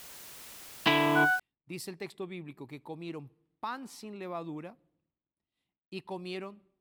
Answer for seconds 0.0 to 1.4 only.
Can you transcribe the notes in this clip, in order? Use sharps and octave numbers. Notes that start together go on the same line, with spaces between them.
D3 E4
F#5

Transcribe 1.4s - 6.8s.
Dice el texto bíblico que comieron pan sin levadura y comieron